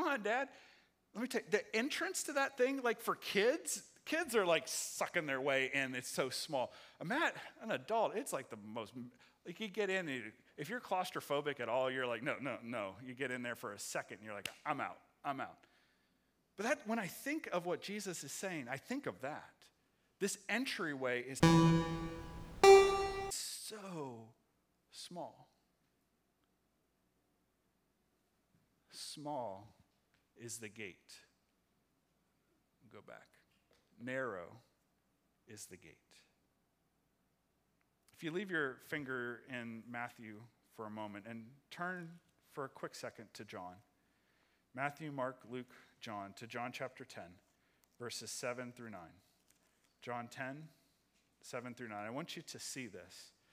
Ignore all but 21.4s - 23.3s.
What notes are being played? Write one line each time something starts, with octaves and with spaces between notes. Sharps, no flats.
E3
G4